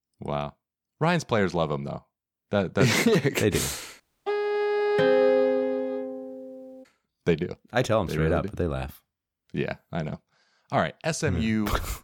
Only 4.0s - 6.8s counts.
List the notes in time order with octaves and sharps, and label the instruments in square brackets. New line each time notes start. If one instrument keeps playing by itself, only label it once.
[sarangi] G#4
[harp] C4